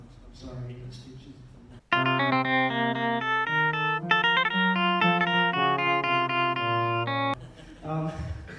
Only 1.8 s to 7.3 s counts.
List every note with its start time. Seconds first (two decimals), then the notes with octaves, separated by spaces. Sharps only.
1.93 C3 F4
2.06 F4
2.19 C#4
2.32 C4
2.44 C3 C4
2.70 A#3
2.95 A#3
3.21 A4
3.47 D#3 A#4
3.73 A4
3.98 F3
4.11 A4
4.24 A#4
4.37 C5
4.45 A4
4.50 F#3 A#4
4.76 F4
5.01 F3 A4
5.21 A4
5.27 A#4
5.53 C#3 F#4
5.78 F4
6.04 C3 F4
6.29 F4
6.55 A#2 F4
7.07 C#4